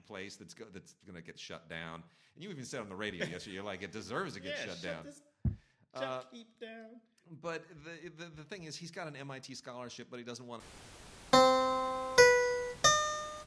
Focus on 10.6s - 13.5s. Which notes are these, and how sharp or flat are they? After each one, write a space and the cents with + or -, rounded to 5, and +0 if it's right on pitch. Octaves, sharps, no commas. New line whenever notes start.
C4 -15
B4 -10
D#5 -45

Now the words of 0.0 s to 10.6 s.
place that's go, that's going to get shut down. And you even said on the radio yesterday, you're like, it deserves to get yeah, shut shut down. This, Uh, keep down. But the, the the thing is, he's got an MIT scholarship, but he doesn't want